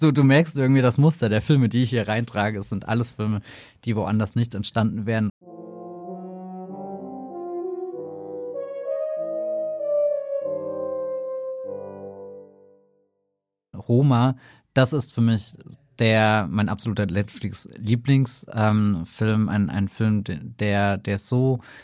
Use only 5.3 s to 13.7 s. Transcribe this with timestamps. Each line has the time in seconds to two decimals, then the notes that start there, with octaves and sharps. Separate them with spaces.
5.43 A2 E3 F3
6.05 F#3
6.68 F#2 D3 G3
6.99 C4
7.30 F4
7.61 F#4
7.92 G2 D#3 B4
8.54 C#5
8.85 D#5
9.16 A2 E3 D#5
9.79 D5
10.10 C#5
10.40 G2 D#3 C5
11.65 G2 D3 B4